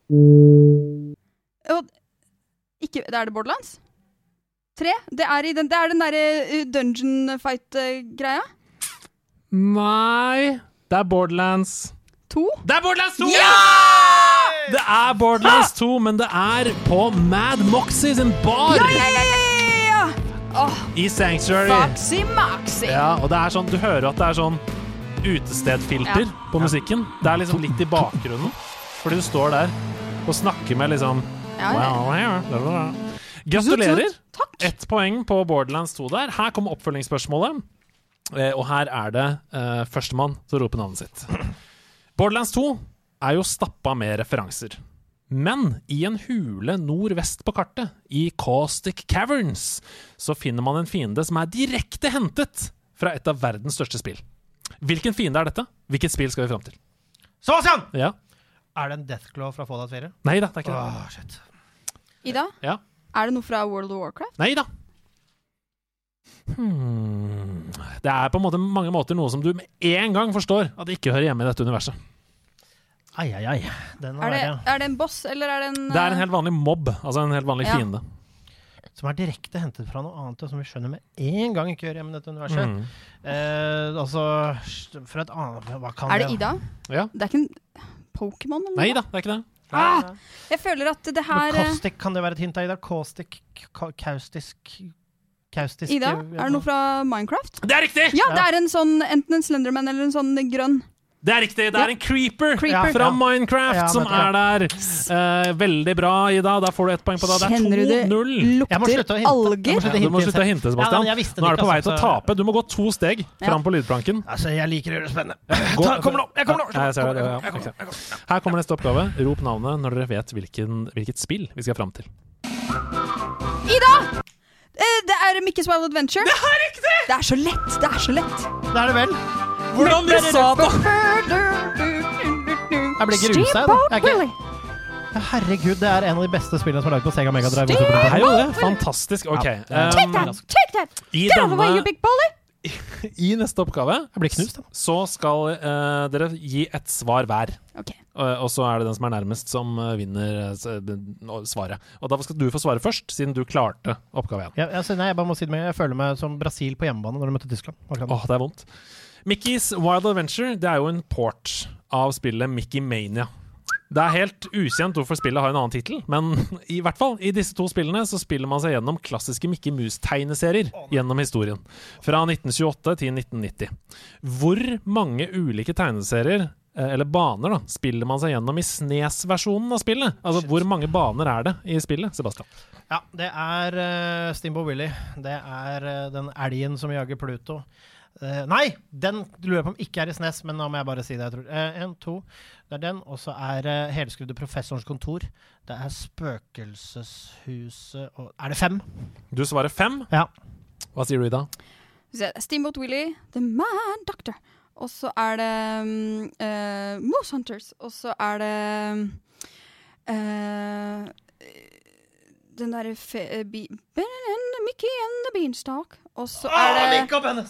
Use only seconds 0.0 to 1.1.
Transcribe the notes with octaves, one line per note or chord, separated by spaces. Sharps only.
D3